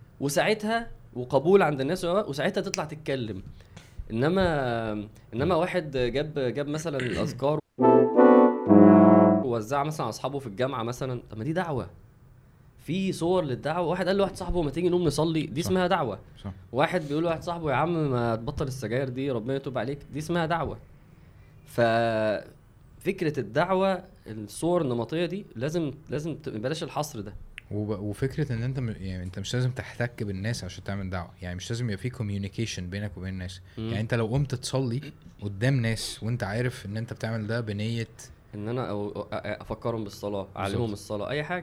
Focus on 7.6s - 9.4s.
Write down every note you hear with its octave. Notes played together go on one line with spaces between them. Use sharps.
B2 C4 E4 G4 A4
B3 C4 D4 F#4 A4 B4
G#2 F#3 E4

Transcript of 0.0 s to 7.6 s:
وساعتها وقبول عند الناس وساعتها تطلع تتكلم. إنما إنما واحد جاب جاب مثلا الاذكار